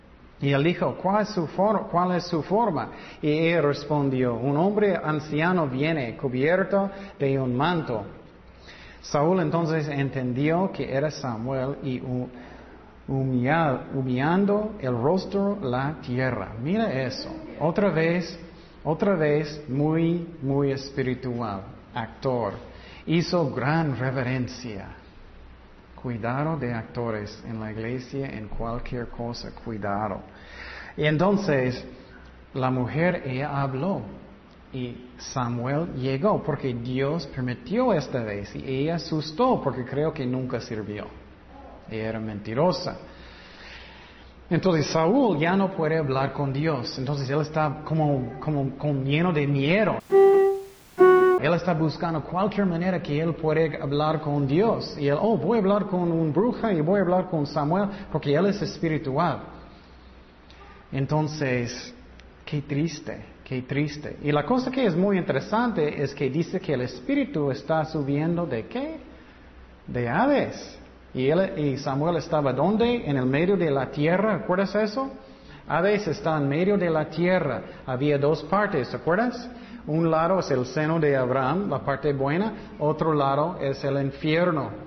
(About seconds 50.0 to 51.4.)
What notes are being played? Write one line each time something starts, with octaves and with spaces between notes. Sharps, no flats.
G4
F#4